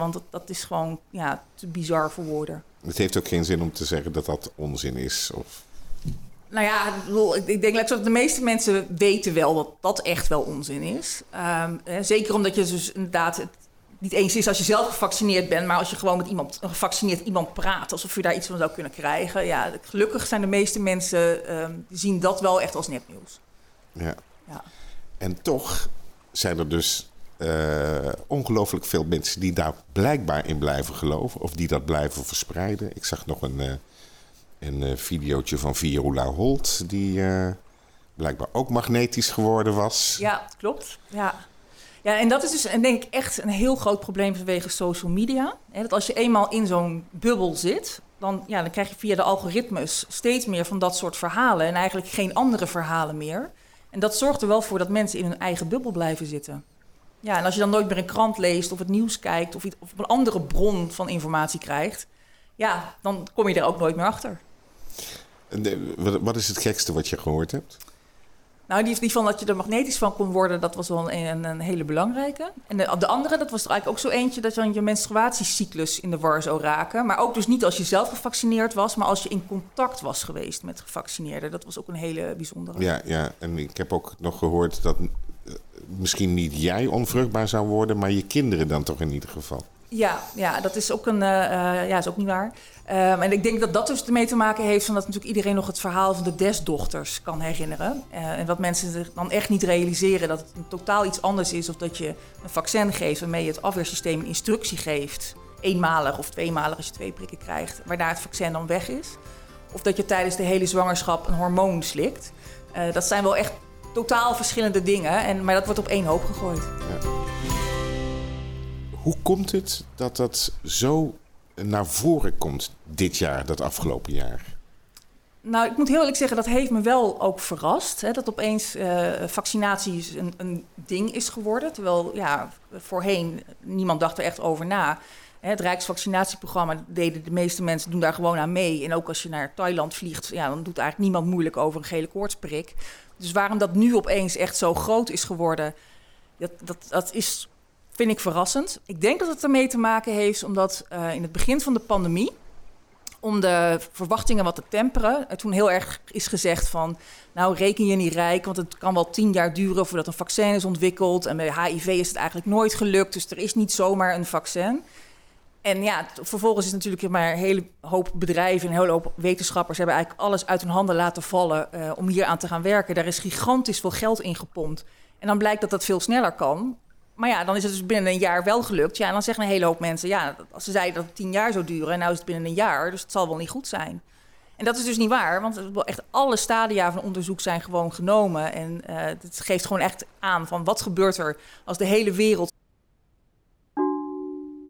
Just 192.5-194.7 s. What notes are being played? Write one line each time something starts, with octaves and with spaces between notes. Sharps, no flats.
D4 F#4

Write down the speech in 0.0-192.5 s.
Want dat, dat is gewoon ja, te bizar voor woorden. Het heeft ook geen zin om te zeggen dat dat onzin is. Of nou ja, ik denk dat de meeste mensen weten wel dat dat echt wel onzin is. Um, zeker omdat je dus inderdaad het niet eens is als je zelf gevaccineerd bent, maar als je gewoon met iemand, een gevaccineerd iemand praat, alsof je daar iets van zou kunnen krijgen. Ja, gelukkig zijn de meeste mensen um, zien dat wel echt als nepnieuws. Ja. ja. En toch zijn er dus uh, ongelooflijk veel mensen die daar blijkbaar in blijven geloven. Of die dat blijven verspreiden. Ik zag nog een, uh, een uh, videootje van Viola Holt. Die blijkbaar ook magnetisch geworden was. Ja, klopt. Ja. Ja, en dat is dus denk ik echt een heel groot probleem vanwege social media. Dat als je eenmaal in zo'n bubbel zit, dan, ja, dan krijg je via de algoritmes steeds meer van dat soort verhalen en eigenlijk geen andere verhalen meer. En dat zorgt er wel voor dat mensen in hun eigen bubbel blijven zitten. Ja, en als je dan nooit meer een krant leest of het nieuws kijkt of, of een andere bron van informatie krijgt, ja, dan kom je er ook nooit meer achter. Wat is het gekste wat je gehoord hebt? Nou, die, die van dat je er magnetisch van kon worden, dat was wel een, een hele belangrijke. En de, de, andere, dat was er eigenlijk ook zo eentje dat dan je menstruatiecyclus in de war zou raken. Maar ook dus niet als je zelf gevaccineerd was, maar als je in contact was geweest met gevaccineerden. Dat was ook een hele bijzondere. Ja, ja, en ik heb ook nog gehoord dat eh, misschien niet jij onvruchtbaar zou worden, maar je kinderen dan toch in ieder geval. Ja, ja dat is ook, een, uh, ja, is ook niet waar. Um, en ik denk dat dat dus ermee te maken heeft... van dat natuurlijk iedereen nog het verhaal van de desdochters kan herinneren. Uh, en dat mensen zich dan echt niet realiseren dat het totaal iets anders is... of dat je een vaccin geeft waarmee je het afweersysteem instructie geeft... eenmalig of tweemalig als je twee prikken krijgt... waarna het vaccin dan weg is. Of dat je tijdens de hele zwangerschap een hormoon slikt. Dat zijn wel echt totaal verschillende dingen, en, maar dat wordt op één hoop gegooid. Ja. Hoe komt het dat dat zo naar voren komt dit jaar, dat afgelopen jaar? Nou, ik moet heel eerlijk zeggen, dat heeft me wel ook verrast. Hè, dat opeens uh, vaccinatie een, een, ding is geworden. Terwijl ja, voorheen niemand dacht er echt over na. Het Rijksvaccinatieprogramma deden de meeste mensen doen daar gewoon aan mee. En ook als je naar Thailand vliegt, ja, dan doet eigenlijk niemand moeilijk over een gele koortsprik. Dus waarom dat nu opeens echt zo groot is geworden, dat, dat, dat is vind ik verrassend. Ik denk dat het ermee te maken heeft omdat uh, in het begin van de pandemie, om de verwachtingen wat te temperen, er toen heel erg is gezegd van, nou reken je niet rijk, want het kan wel tien jaar duren voordat een vaccin is ontwikkeld. En bij HIV is het eigenlijk nooit gelukt, dus er is niet zomaar een vaccin. En ja, vervolgens is natuurlijk maar een hele hoop bedrijven en een hele hoop wetenschappers hebben eigenlijk alles uit hun handen laten vallen uh, om hier aan te gaan werken. Daar is gigantisch veel geld in gepompt. En dan blijkt dat dat veel sneller kan. Maar ja, dan is het dus binnen een jaar wel gelukt. Ja, en dan zeggen een hele hoop mensen... ja, als ze zeiden dat het tien jaar zou duren... en nu is het binnen een jaar, dus het zal wel niet goed zijn. En dat is dus niet waar, want echt alle stadia van onderzoek zijn gewoon genomen. En uh, het geeft gewoon echt aan van wat gebeurt er als de hele wereld